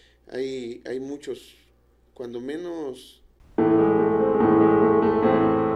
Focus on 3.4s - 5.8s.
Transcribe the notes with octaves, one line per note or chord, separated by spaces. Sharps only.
A2 E3 A3
G#3
A3
C4
G#3
A2 E3 A3
G#3
A3
A3
A2 E3 C4